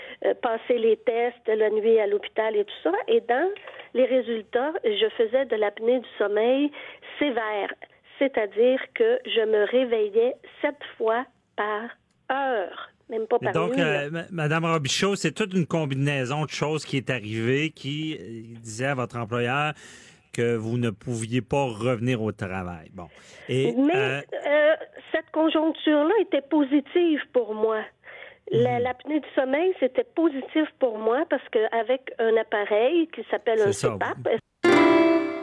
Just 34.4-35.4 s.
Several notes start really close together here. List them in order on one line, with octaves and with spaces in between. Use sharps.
F4 G4 D4 E4